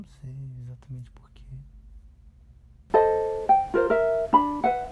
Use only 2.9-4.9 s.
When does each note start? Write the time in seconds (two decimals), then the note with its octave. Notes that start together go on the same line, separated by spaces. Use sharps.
2.94 A4 C5 D#5
3.49 G5
3.74 F4 A#4 C5
3.90 A#4 E5
4.33 D4 B5
4.64 B4 E5 F#5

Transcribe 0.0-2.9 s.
sei exatamente porquê.